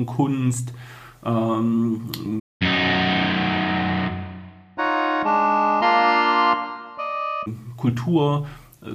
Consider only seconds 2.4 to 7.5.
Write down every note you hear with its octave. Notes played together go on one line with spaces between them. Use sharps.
F#2 D#4
D#4 F4 C#5 F#5 A#5
G#3 D4
A#3 D4 F4 A#5 C6
D5 D#5